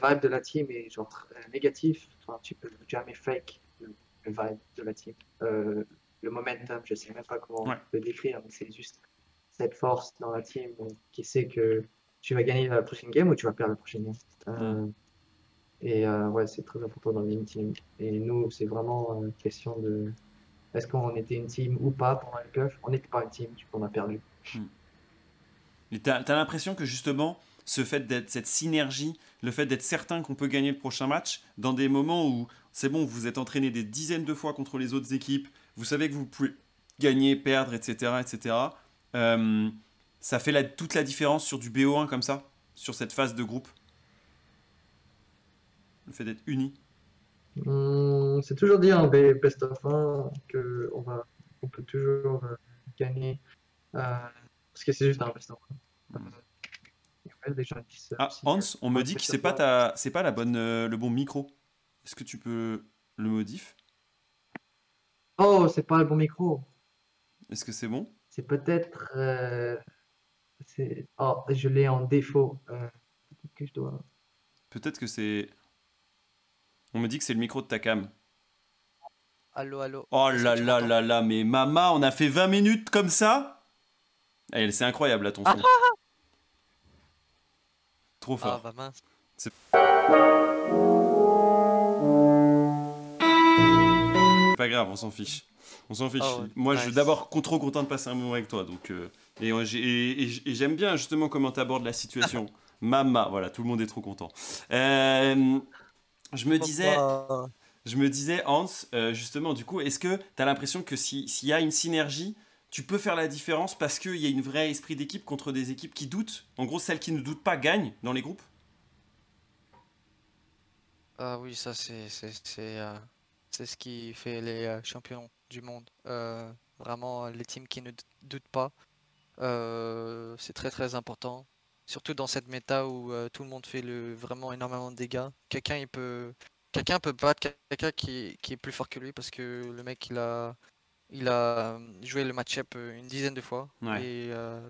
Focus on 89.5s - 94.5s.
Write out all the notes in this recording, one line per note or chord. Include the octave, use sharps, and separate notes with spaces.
G4 A#4 C#5 E5 F#5 G5
D#4 A#4 C#5 D#5
E2 F#3 A#3
G#3 A3 G#4
D3
E4
A#1
F#3 B5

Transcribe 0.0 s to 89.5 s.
vibe de la team est genre négatif, tu peux jamais fake le, le vibe de la team. Euh, le momentum, je sais même pas comment Ouais. le décrire, mais c'est juste cette force dans la team euh, qui sait que tu vas gagner la prochaine game ou tu vas perdre la prochaine game. Euh, et euh, ouais, c'est très important dans une team. Et nous, c'est vraiment une question de est-ce qu'on était une team ou pas pendant les playoffs On n'était pas une team, du coup, on a perdu. Et t'as as, l'impression que justement, ce fait d'être cette synergie, le fait d'être certain qu'on peut gagner le prochain match, dans des moments où c'est bon, vous êtes entraîné des dizaines de fois contre les autres équipes, vous savez que vous pouvez gagner, perdre, etc., etc. euh, ça fait la, toute la différence sur du BO1 comme ça, sur cette phase de groupe. Le fait d'être unis. Hum, c'est toujours dit en B- best of 1 que on va, on peut toujours euh, gagner euh, parce que c'est juste un best of 1. Euh, les gens Ah, Hans, on me dit que c'est pas, 1. ta, c'est pas la bonne, euh, le bon micro. Est-ce que tu peux le modif? Oh, c'est pas le bon micro. Est-ce que c'est bon? C'est peut-être. euh, c'est... Oh, je l'ai en défaut. Euh, peut-être que je dois. Peut-être que c'est. On me dit que c'est le micro de ta cam. Allô, allô. Oh là là là là, mais Mama, on a fait 20 minutes comme ça? Eh, C'est incroyable là ton son. Trop Ah fort. bah mince. C'est